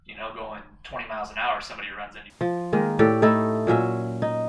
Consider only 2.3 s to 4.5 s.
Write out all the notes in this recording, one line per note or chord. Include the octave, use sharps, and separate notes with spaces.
F3
D#3 G#3 A#3
A2 G4 A4 D5
A3 D#4 E4 A4
A#2 F#3 C#4 E5
D#4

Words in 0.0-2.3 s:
you know, going 20 miles an hour. Somebody runs into